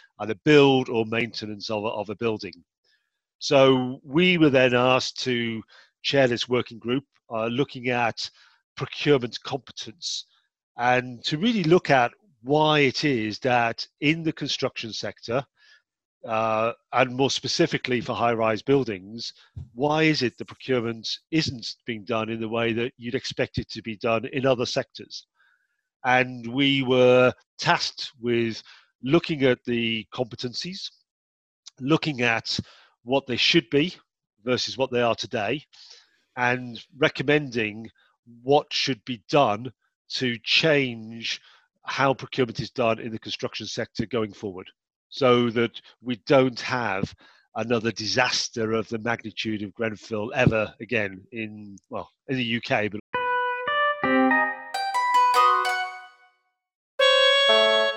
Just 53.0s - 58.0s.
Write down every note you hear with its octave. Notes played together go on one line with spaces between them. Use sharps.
B4
D5
C4 G4
D#5 G#5 A#5
G5
B5
B4
F#4 B4 C6 D#6
F#5 C#6
C5 C#5
A3